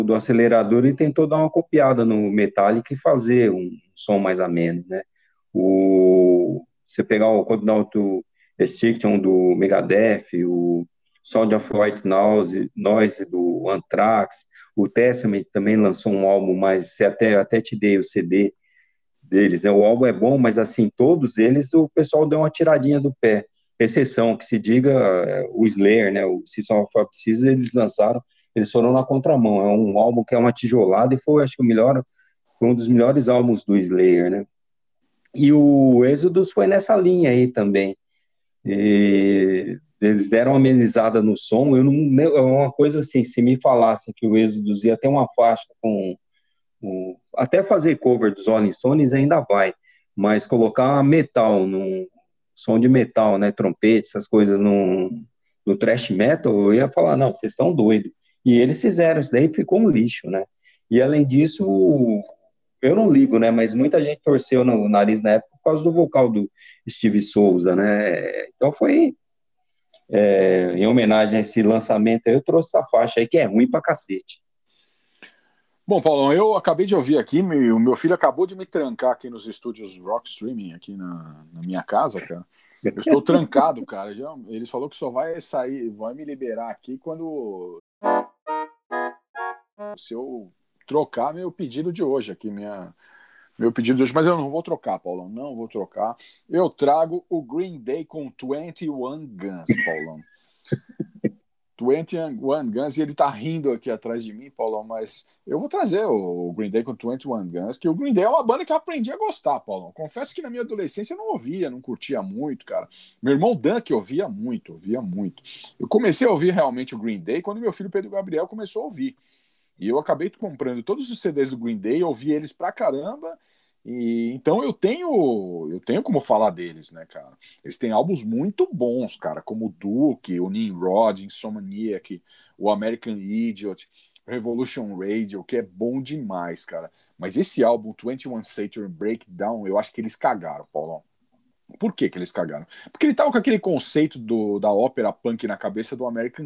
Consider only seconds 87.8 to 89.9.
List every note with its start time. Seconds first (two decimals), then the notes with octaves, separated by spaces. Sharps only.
88.03 G#3 B3 D4 F4
88.47 D#4 A#4 D#5
88.91 B3 F4 G#4 D#5 G#5
89.35 F#4 A#4 F5 G#5
89.79 G#3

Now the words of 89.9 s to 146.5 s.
se eu trocar meu pedido de hoje aqui, minha meu pedido de hoje, mas eu não vou trocar, Paulão, não vou trocar. Eu trago o Green Day com 21 Guns, Paulão. 21 Guns, e ele tá rindo aqui atrás de mim, Paulão, mas eu vou trazer o Green Day com 21 Guns, que o Green Day é uma banda que eu aprendi a gostar, Paulão. Confesso que na minha adolescência eu não ouvia, não curtia muito, cara. Meu irmão Dan que ouvia muito, ouvia muito. Eu comecei a ouvir realmente o Green Day quando meu filho Pedro Gabriel começou a ouvir. E eu acabei comprando todos os CDs do Green Day, ouvi eles pra caramba, E então eu tenho eu tenho como falar deles, né, cara? Eles têm álbuns muito bons, cara, como Duke, o Nimrod, Insomniac, o American Idiot, Revolution Radio, que é bom demais, cara. Mas esse álbum 21 Century Breakdown, eu acho que eles cagaram, Paulão. Por que, que eles cagaram? Porque ele tava com aquele conceito do, da ópera punk na cabeça do American